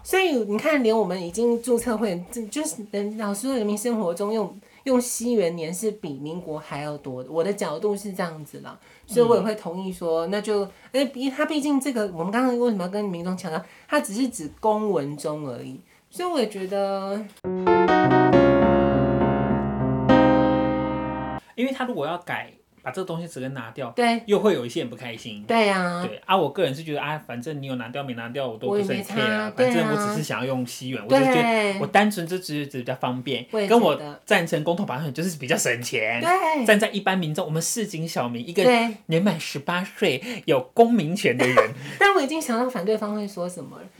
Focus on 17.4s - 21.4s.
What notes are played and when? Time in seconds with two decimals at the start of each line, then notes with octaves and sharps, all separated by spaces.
17.44 F#3
17.67 F4 A4
17.74 F#3
17.88 D#4 F#4
18.04 C3
18.10 D#4 F#4
18.33 C#2 C#4 F4
18.62 C#2
18.92 C3
19.21 C#2
19.50 C#2
19.80 C3
20.09 C#2 C4 D#4